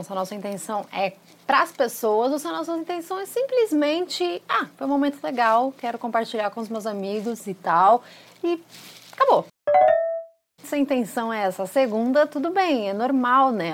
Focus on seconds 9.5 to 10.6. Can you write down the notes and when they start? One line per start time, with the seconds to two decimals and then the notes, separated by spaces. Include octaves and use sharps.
9.67 D5
9.74 F#5
9.81 D#5
9.88 E5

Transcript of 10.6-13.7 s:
Se a intenção é essa segunda, tudo bem, é normal, né?